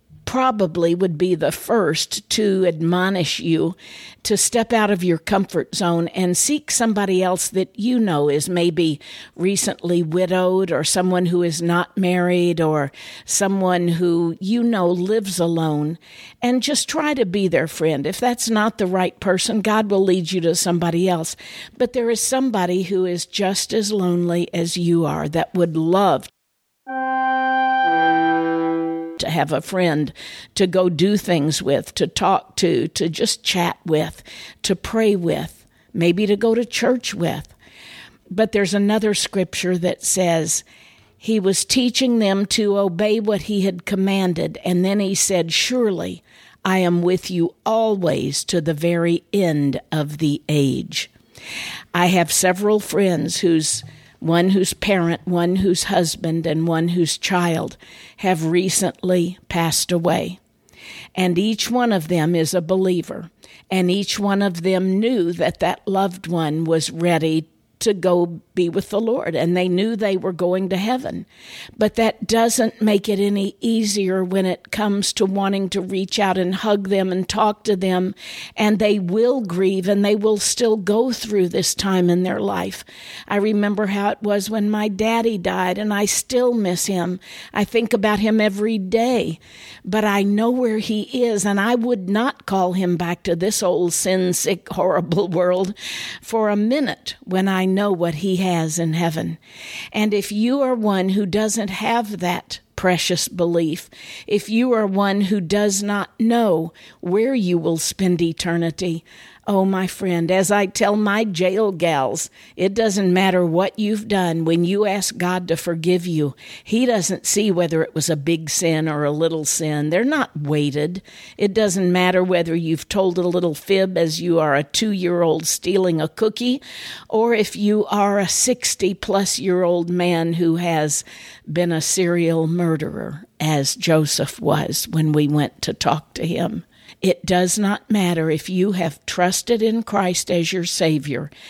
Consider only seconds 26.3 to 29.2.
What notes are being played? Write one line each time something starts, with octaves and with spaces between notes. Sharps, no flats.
C4 G5
E3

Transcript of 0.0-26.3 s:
probably would be the first to admonish you to step out of your comfort zone and seek somebody else that you know is maybe recently widowed or someone who is not married or someone who you know lives alone and just try to be their friend. If that's not the right person, God will lead you to somebody else. But there is somebody who is just as lonely as you are that would love